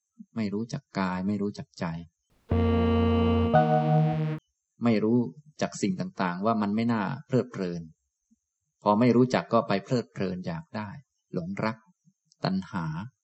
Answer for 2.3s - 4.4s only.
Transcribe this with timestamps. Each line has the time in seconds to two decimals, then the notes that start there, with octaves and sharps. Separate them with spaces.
2.51 F2 A#3
3.54 D#3 D#5 F#5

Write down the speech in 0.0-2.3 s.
ไม่รู้จักกาย ไม่รู้จักใจ